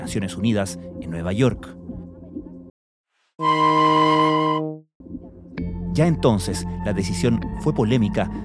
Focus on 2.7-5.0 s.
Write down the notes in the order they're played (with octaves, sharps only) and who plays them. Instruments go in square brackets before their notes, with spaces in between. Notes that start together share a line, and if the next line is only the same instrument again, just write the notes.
[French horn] D#3 [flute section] B5 C6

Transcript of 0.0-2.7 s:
Naciones Unidas en Nueva York.